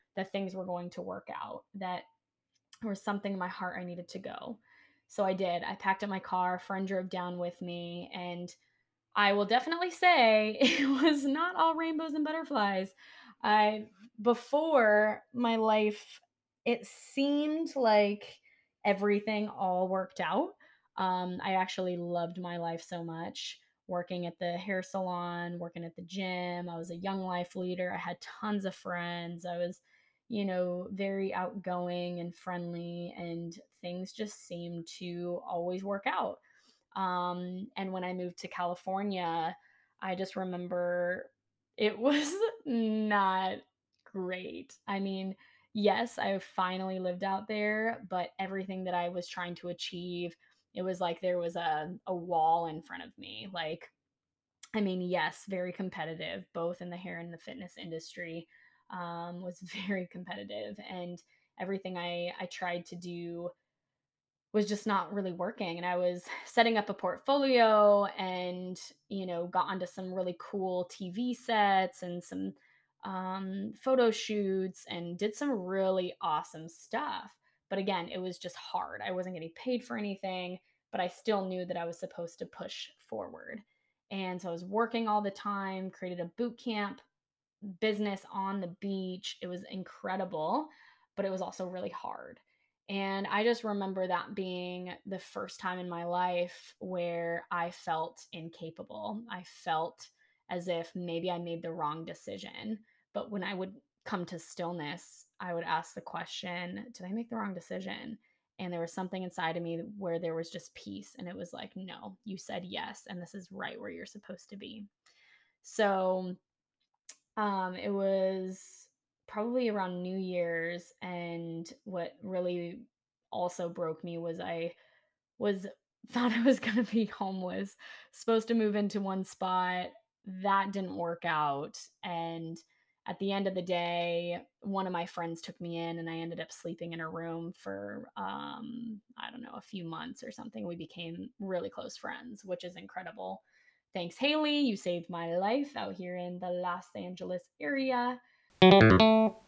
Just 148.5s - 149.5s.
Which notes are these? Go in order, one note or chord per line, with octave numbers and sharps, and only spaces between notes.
F#3
G3
A2
F#2
A3